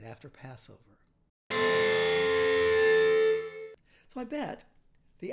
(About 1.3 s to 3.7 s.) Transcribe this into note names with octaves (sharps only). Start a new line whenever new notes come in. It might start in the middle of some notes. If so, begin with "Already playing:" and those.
A4 C5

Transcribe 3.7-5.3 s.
So I bet the